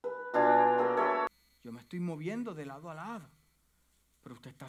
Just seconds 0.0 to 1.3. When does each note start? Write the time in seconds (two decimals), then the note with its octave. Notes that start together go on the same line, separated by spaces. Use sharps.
0.04 B4
0.34 B2 D4 F4 G#5
0.78 F#3 A#3 A4
0.97 A4 C#5 E5 B5